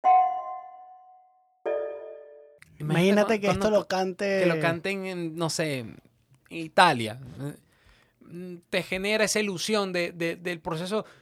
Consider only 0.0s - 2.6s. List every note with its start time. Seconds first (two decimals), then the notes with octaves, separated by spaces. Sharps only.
0.04 D#5 F5 F#5 C6
1.66 A4 D5 D#5